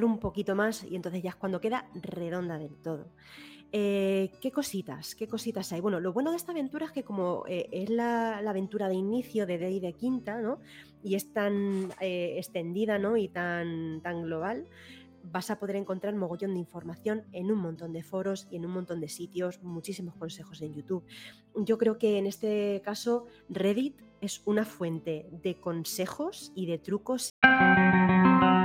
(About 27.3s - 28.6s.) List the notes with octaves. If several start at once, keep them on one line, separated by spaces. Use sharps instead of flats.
C4 G5
F#3
F#3
F#3
F#3
C4
F#3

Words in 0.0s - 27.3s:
un poquito más y entonces ya es cuando queda redonda del todo. Eh, ¿Qué cositas? ¿Qué cositas hay? Bueno, lo bueno de esta aventura es que como eh, es la, aventura de inicio de Day de Quinta, ¿no? Y es tan extendida, ¿no? Y tan, tan global, vas a poder encontrar mogollón de información en un montón de foros y en un montón de sitios, muchísimos consejos en YouTube. Yo creo que en este caso Reddit es una fuente de consejos y de trucos